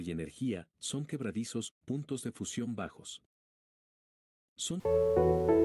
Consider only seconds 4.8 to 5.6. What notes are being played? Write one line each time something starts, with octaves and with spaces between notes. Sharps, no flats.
E2 A4 C#5
E2 F#4 B4
E4 A4